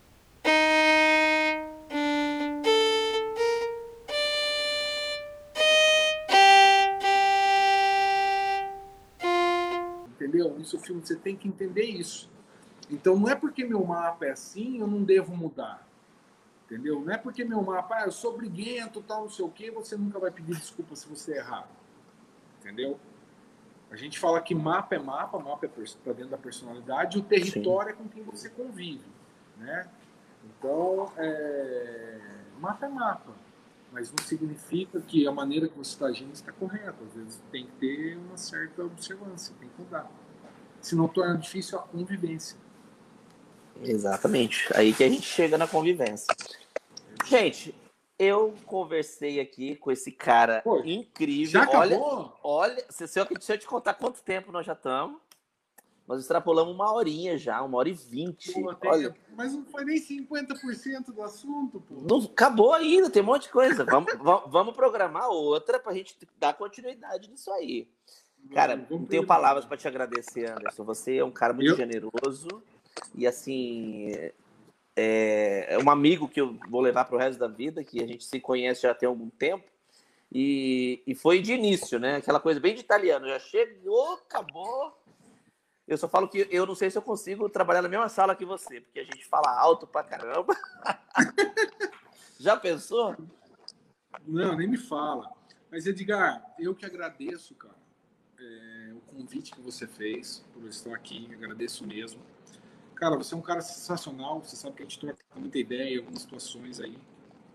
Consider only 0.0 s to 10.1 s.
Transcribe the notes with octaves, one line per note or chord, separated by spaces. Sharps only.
D#4
D4
A4
A#4
D5
D#5
G4
G4
F4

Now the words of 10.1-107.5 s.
entendeu? Isso filme, você tem que entender isso. Então não é porque meu mapa é assim, eu não devo mudar. Entendeu? Não é porque meu mapa, ah, eu sou briguento, tal, não sei o quê, você nunca vai pedir desculpa se você errar. Entendeu? A gente fala que mapa é mapa, mapa é para dentro da personalidade, e o território Sim. é com quem você convive. Né? Então, é... mapa é mapa, mas não significa que a maneira que você está agindo está correta. Às vezes tem que ter uma certa observância, tem que mudar. Senão torna difícil a convivência. Exatamente. Aí que a gente chega na convivência. Gente, eu conversei aqui com esse cara Pô, incrível. Já olha, olha, se, se, eu, se eu te contar quanto tempo nós já estamos, nós extrapolamos uma horinha já, uma hora e vinte. Olha, mas não foi nem 50% do assunto, pô. Não, acabou ainda, tem um monte de coisa. Vamos, vamos programar outra para a gente dar continuidade nisso aí. Cara, não tenho palavras para te agradecer, Anderson. Você é um cara muito eu? generoso. E assim, é, é um amigo que eu vou levar para o resto da vida, que a gente se conhece já tem algum tempo. E, e foi de início, né? Aquela coisa bem de italiano. Já chegou, acabou. Eu só falo que eu não sei se eu consigo trabalhar na mesma sala que você, porque a gente fala alto pra caramba. Já pensou? Não, nem me fala. Mas, Edgar, eu que agradeço, cara, é, o convite que você fez por estar aqui. Agradeço mesmo. Cara, você é um cara sensacional. Você sabe que a gente troca muita ideia algumas situações aí.